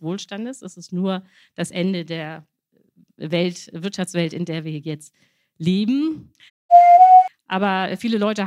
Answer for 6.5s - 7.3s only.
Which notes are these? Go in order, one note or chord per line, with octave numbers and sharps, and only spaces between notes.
F5
F#5